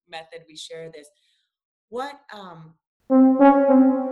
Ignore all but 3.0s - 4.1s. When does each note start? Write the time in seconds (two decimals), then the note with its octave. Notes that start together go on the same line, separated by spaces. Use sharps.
3.11 C4
3.40 C#4
3.69 C4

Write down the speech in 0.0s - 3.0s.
method we share this, what um